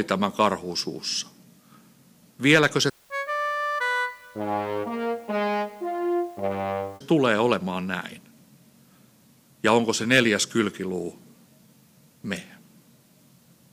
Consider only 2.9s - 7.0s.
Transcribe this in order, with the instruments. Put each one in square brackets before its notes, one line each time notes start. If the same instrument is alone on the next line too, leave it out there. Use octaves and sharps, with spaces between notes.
[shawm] C#5
D5
B4
[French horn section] G#2
A#3
G#3
F4
G2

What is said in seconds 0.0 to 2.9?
tämä karhuusuussa? Vieläkö se